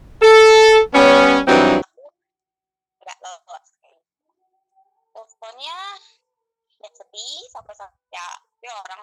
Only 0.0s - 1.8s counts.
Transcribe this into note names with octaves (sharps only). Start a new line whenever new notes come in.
A4
G3 B3 C#4
G2 E3 F#3 C4 D#4